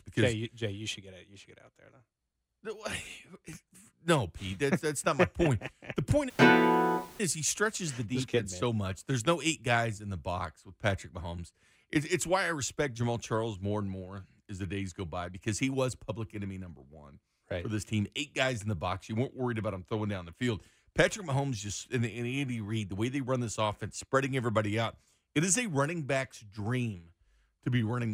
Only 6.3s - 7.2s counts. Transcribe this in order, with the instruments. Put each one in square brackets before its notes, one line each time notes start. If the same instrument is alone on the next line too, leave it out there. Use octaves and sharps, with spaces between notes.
[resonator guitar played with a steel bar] F3 B3 E4 F#4 A4 C#5